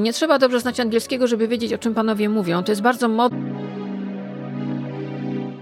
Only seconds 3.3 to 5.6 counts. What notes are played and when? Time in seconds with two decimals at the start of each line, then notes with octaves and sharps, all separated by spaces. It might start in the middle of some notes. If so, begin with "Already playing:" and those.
Already playing: C#3 G3 B3 D#4
3.50 G#4
4.53 G#4
4.87 G4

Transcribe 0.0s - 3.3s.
nie trzeba dobrze znać angielskiego, żeby wiedzieć, o czym panowie mówią. To jest bardzo